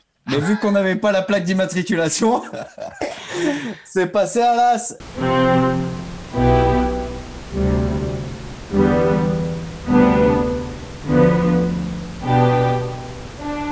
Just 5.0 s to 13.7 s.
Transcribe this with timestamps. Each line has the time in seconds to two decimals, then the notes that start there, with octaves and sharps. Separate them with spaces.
5.16 C3 F3 C4
6.34 B1 B2 B3 E4 G4
7.53 D2 C3 G3
8.70 E2 D3 G3 B3
9.88 D2 C3 G3 B3 D4
11.06 D2 D3 F3 B3
12.23 B2 B3 D4 G4
13.41 D4